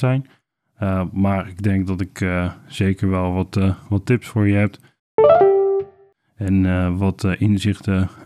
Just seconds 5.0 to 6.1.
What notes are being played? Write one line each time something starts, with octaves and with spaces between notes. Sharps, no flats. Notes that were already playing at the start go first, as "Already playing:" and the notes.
A4
D5
E5
F5
G4